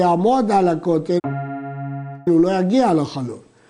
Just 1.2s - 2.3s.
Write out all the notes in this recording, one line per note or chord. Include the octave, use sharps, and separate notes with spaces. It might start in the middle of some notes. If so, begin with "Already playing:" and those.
C#3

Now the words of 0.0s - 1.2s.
יעמוד על הכותל,